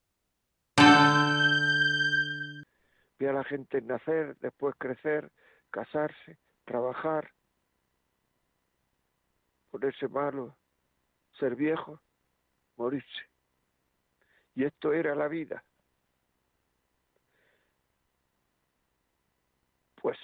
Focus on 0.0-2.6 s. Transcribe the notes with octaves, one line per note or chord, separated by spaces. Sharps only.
D3 A4 G6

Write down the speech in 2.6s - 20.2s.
ve a la gente nacer, después crecer, casarse, trabajar, ponerse malo, ser viejo, morirse. Y esto era la vida. Pues